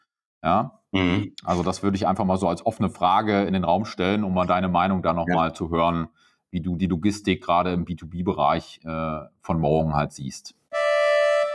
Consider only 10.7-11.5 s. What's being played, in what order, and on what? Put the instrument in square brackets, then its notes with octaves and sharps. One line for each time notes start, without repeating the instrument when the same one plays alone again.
[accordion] D5 E5